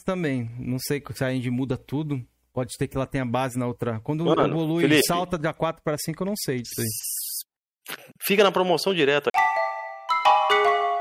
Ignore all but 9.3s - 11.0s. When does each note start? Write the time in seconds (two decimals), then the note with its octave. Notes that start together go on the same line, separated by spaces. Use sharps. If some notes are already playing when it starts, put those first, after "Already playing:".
9.34 F#5 G5 A5 D6 B6
9.56 E5
10.09 B5 E6 C7
10.25 D#5 G5 G#5 B5 C#6 D6
10.50 G#4 D6 F#6 B6 C#7
10.65 F5 C#6 B6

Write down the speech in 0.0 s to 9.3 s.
também. Não sei se a engine muda tudo. Pode ter que ela tenha base na outra. Quando Mano, evolui Felipe, salta da 4 para 5, eu não sei disso aí. Fica na promoção direto